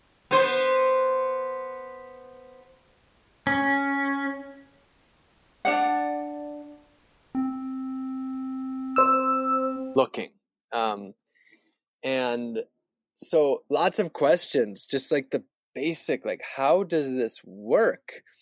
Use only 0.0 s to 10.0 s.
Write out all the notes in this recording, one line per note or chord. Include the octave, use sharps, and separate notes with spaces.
B3 C5
C#4
D4 D5 F#5
C4
C5 E6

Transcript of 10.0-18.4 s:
looking, um, and so lots of questions, just like the basic, like how does this work?